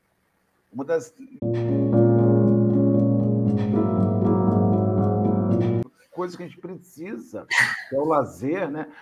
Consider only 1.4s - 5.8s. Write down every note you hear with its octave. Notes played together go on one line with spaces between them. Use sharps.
A#2
G#3 C#4
A#2
G#3 C#4
A#2
G#3 C#4
A#2
G#3 C#4
G#2
F#3 A#3 E4
G#2
F#3 A#3 E4
G#2
F#3 A#3 E4
G#2
F#3 A#3 E4
A#2